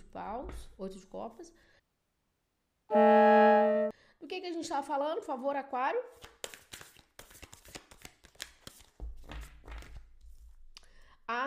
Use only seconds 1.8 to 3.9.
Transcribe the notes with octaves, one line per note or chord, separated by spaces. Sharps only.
A3 D#5 G#5